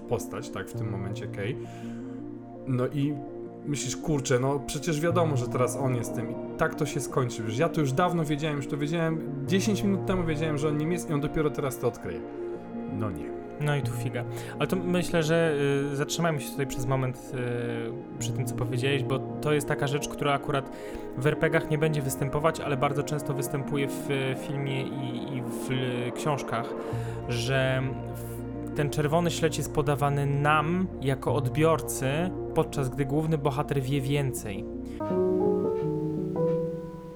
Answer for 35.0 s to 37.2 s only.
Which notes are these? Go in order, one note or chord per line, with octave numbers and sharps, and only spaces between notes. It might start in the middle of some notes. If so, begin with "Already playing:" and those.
Already playing: G#2 D#4
F#3
F#4
G#2
G#4
F#3
F#3 A4
D#3
D#3
F#3
E3 B4